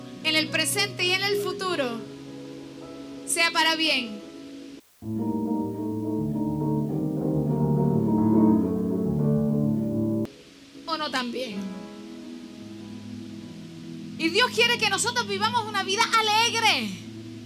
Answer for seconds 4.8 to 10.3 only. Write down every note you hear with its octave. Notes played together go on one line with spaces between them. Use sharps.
A2
G3 A#3 D#4
A2
G3 A#3 D#4
A2
A3 D#4
A2
A3 D#4
D2
D3 A3 D#4
D2
D3 A3 D#4
C3
D#3 G3 C4
C3
D#3 G3 C4
D2
C3 F#3 A#3
D2
C3 F#3 A#3
A2
F#3 A3 D#4
A2
F#3 A3 D#4
F#2
F#3 A3
F#2
F#3 A3
D2
D3 A3 D4
D2
D3 A3 D4
A2
G3 D4
A2
G3 D4